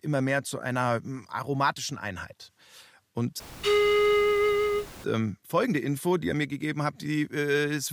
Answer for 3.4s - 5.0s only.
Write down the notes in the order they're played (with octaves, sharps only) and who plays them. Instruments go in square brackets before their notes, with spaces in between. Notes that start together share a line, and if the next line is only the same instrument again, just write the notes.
[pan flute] G#4